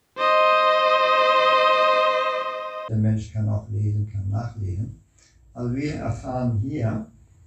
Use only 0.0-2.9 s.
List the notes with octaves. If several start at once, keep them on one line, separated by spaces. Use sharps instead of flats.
C5 D#5